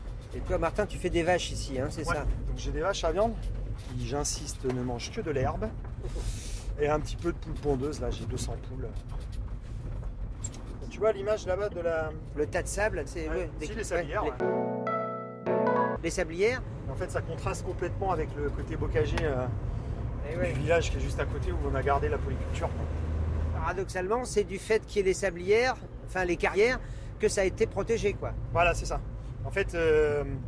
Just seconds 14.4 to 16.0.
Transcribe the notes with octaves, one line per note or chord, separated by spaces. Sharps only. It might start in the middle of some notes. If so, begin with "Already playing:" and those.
Already playing: B2 F#3 A3 F#5
E5
B2 F#3 A3
B4
C#5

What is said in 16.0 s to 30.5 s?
les sablières. En fait ça contraste complètement avec le côté bocager euh, Eh du village qui est juste à côté où on a gardé la polyculture. Paradoxalement, c'est du fait qu'il y ait les sablières, enfin les carrières, que ça a été protégé, quoi. Voilà, c'est ça. En fait, euh,